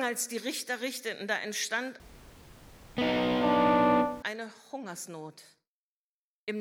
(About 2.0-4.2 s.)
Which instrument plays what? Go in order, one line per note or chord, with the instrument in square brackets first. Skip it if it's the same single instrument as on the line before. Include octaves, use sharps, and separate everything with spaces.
[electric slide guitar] B3 D#4
[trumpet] D4